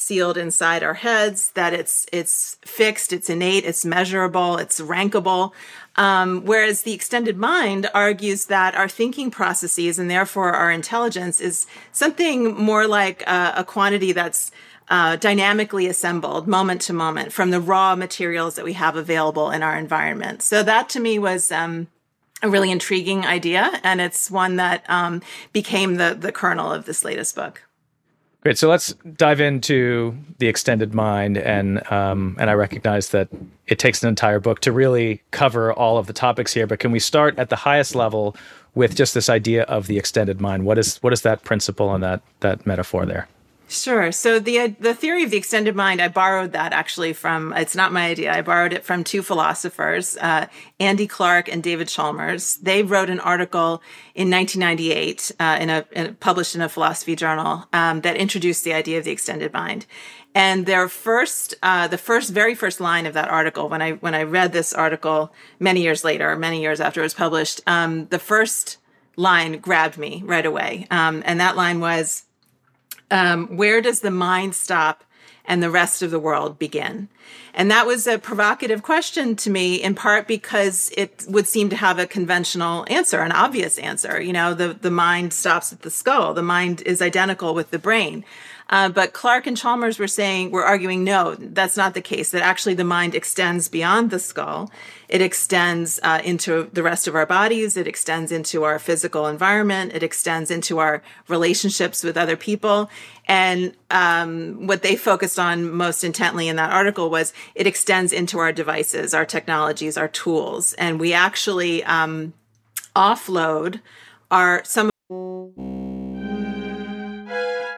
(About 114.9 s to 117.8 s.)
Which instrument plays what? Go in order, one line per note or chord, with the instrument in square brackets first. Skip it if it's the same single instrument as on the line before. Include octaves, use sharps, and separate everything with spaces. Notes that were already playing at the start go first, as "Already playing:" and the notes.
[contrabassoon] F#3
C2
[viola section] G#3 G5
B4 F5 G#5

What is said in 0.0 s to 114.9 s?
sealed inside our heads, that it's it's fixed, it's innate, it's measurable, it's rankable. Um, whereas the extended mind argues that our thinking processes and therefore our intelligence is something more like a, a quantity that's uh, dynamically assembled moment to moment from the raw materials that we have available in our environment. So that to me was um, a really intriguing idea, and it's one that um, became the the kernel of this latest book. Great. So let's dive into the extended mind, and um, and I recognize that it takes an entire book to really cover all of the topics here. But can we start at the highest level with just this idea of the extended mind? What is what is that principle and that that metaphor there? Sure. So the the theory of the extended mind, I borrowed that actually from. It's not my idea. I borrowed it from two philosophers, uh, Andy Clark and David Chalmers. They wrote an article in 1998 uh, in, a, in, published in a philosophy journal um, that introduced the idea of the extended mind. And their first, uh, the first, very first line of that article, when I when I read this article many years later, many years after it was published, um, the first line grabbed me right away, um, and that line was um, where does the mind stop and the rest of the world begin? And that was a provocative question to me, in part because it would seem to have a conventional answer, an obvious answer. You know, the, the mind stops at the skull. The mind is identical with the brain. Uh, but Clark and Chalmers were saying, we're arguing, no, that's not the case, that actually the mind extends beyond the skull. It extends uh, into the rest of our bodies. It extends into our physical environment. It extends into our relationships with other people. And um, what they focused on most intently in that article was it extends into our devices, our technologies, our tools. And we actually um, offload our some